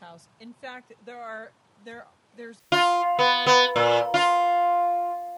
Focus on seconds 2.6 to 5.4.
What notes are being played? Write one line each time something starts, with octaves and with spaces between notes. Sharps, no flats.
F4
B3
B3
A#2
F4